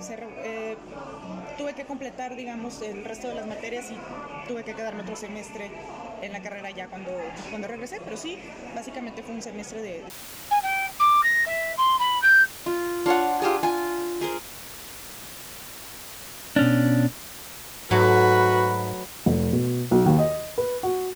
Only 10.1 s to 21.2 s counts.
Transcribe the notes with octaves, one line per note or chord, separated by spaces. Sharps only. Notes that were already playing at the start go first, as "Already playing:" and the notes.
G#5
G5
D6
A#6
E5
C6
B5
G6
F4
D4 F4 C#5 F#5
F4 G4 G#4
F4 G#5
G#4 A#4 C5
B2 C#4 D4
G#2 F#3 A3 F#4 B4
F1
B2
B1
D#2
D#5
B4
F#4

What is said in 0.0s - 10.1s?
eh, tuve que completar, digamos, el resto de las materias y tuve que quedarme otro semestre en la carrera ya cuando, cuando regresé, pero sí, básicamente fue un semestre de,